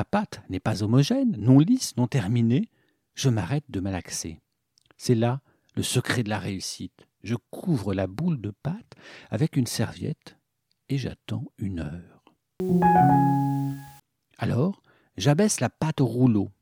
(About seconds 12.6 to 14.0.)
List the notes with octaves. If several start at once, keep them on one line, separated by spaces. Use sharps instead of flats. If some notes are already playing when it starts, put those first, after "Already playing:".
Already playing: F#3
F3
G#5
F#5
C#3
G#5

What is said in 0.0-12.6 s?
pâte n'est pas homogène, non lisse, non terminée, je m'arrête de malaxer. C'est là le secret de la réussite. Je couvre la boule de pâte avec une serviette et j'attends une heure.